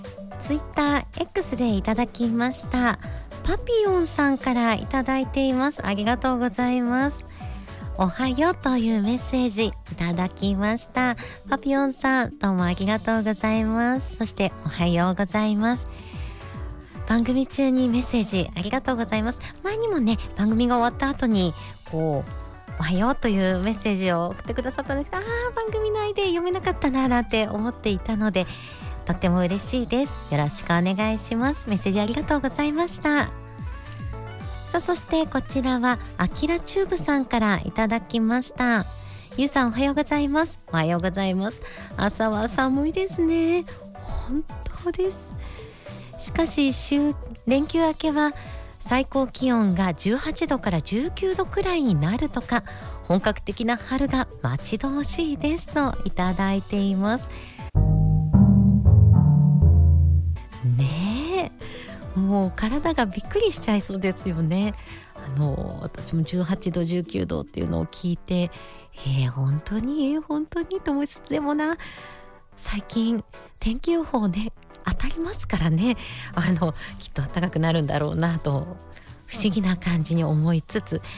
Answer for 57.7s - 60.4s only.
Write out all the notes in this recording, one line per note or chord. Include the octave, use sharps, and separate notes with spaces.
G1 D#3
D2 A#2 G3 G#3
E2 G#2 D#3
D3 D#3 F3 F#3
E2 C#3